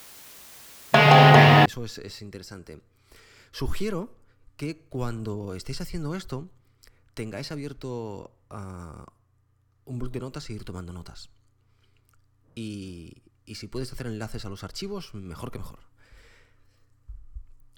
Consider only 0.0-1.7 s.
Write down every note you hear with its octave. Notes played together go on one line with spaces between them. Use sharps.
B2 D3 G#3 F5
C4
G#2 A#3